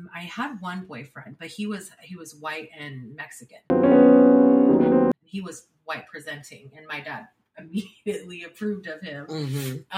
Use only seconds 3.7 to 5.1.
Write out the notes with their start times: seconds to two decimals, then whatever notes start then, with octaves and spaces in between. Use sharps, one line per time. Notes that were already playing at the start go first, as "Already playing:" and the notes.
Already playing: G2 D#3 F#3 B3 C4 F4
3.83 C#4
3.91 B3
4.68 D#2 D#3 F#3
4.79 B3
4.92 C4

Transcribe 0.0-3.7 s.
I had one boyfriend, but he was he was white and Mexican.